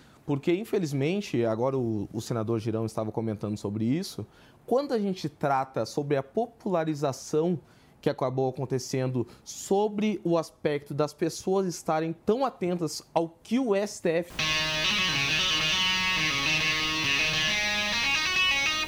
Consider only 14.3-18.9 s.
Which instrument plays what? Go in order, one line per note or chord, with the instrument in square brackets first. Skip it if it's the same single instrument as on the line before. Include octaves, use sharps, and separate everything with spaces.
[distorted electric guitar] D#3
F#3
G#3
F#3
D#3
C#3
D#3
F#3
D#3
D#3
F#3
D#3
C#3
D#3
D#3
C#3
D#3
D#3
G#3
A#3
C#4
D#4
F#4
F#4
C#4
D#4